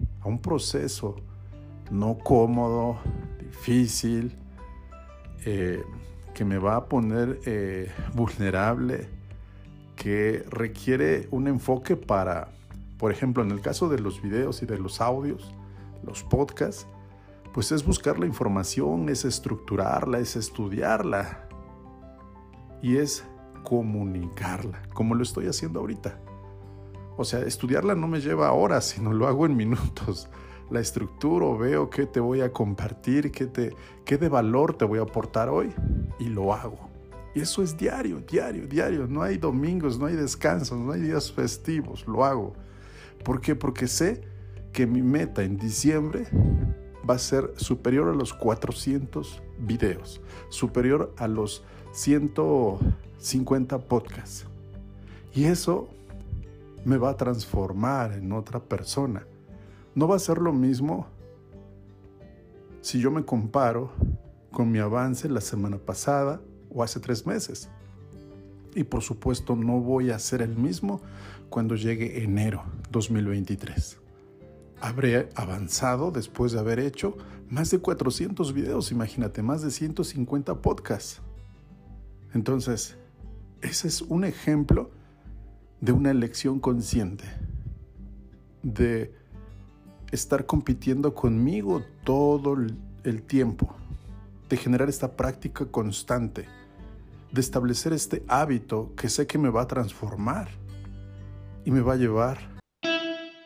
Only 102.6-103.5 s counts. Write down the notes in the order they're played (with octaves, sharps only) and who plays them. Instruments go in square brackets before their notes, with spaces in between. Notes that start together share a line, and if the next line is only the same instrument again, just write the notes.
[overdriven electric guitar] E4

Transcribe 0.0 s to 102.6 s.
a un proceso no cómodo, difícil, eh, que me va a poner eh, vulnerable, que requiere un enfoque para, por ejemplo, en el caso de los videos y de los audios, los podcasts, pues es buscar la información, es estructurarla, es estudiarla y es comunicarla, como lo estoy haciendo ahorita. O sea, estudiarla no me lleva horas, sino lo hago en minutos. La estructuro, veo qué te voy a compartir, qué, te, qué de valor te voy a aportar hoy y lo hago. Y eso es diario, diario, diario. No hay domingos, no hay descansos, no hay días festivos, lo hago. ¿Por qué? Porque sé que mi meta en diciembre va a ser superior a los 400 videos, superior a los 150 podcasts. Y eso me va a transformar en otra persona. No va a ser lo mismo si yo me comparo con mi avance la semana pasada o hace tres meses. Y por supuesto no voy a ser el mismo cuando llegue enero 2023 habré avanzado después de haber hecho más de 400 videos, imagínate, más de 150 podcasts. Entonces, ese es un ejemplo de una elección consciente, de estar compitiendo conmigo todo el tiempo, de generar esta práctica constante, de establecer este hábito que sé que me va a transformar y me va a llevar